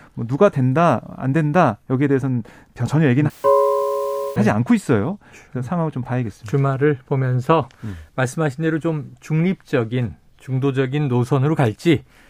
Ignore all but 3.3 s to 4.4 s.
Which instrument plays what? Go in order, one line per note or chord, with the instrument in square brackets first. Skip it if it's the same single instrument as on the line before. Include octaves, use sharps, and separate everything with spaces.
[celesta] G#4 C#5 B5 C6